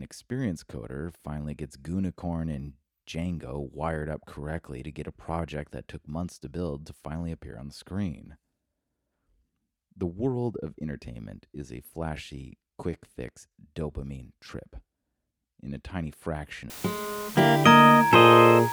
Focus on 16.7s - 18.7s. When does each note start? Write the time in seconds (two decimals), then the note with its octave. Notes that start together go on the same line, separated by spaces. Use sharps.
16.84 G#3
17.37 D3 A#3 E4 G4
17.66 A#3 D#5 A#5 G#6 D7
18.13 A#2 G#4 A4 C5 D#5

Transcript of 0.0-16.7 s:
experienced coder finally gets Gunicorn and Django wired up correctly to get a project that took months to build to finally appear on the screen. The world of entertainment is a flashy, quick fix dopamine trip. In a tiny fraction